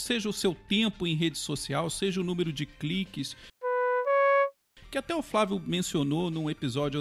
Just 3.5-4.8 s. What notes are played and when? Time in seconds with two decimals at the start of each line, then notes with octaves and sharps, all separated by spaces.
3.64 B4
4.06 C#5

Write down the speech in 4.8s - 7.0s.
que até o Flávio mencionou num episódio